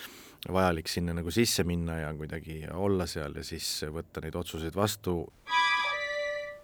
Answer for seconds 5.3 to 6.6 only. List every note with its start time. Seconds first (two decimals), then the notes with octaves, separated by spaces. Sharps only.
5.50 B5 D6 D#6 G#6 B6
5.87 D5 B6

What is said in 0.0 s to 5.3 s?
vajalik sinna nagu sisse minna ja kuidagi olla seal ja siis võtta neid otsuseid vastu,